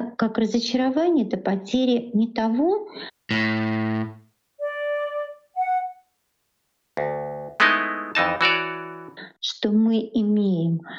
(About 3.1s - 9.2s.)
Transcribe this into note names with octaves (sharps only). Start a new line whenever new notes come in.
A2
D5
F#5
D2
G#3 A3 B3 D#4 E4 D#5
F2 E3 D#4 A5
E3 F#4 C#5 D5